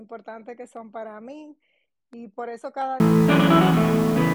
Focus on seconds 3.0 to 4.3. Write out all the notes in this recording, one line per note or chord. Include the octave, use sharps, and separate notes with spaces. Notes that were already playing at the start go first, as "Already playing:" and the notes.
Already playing: A2 E3 A3
F#2 E3 C#4 D4
D4
E4
F#4
E2 B2 A3
C#3 E3 B3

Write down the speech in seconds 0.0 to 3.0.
importante que son para mí. Y por eso cada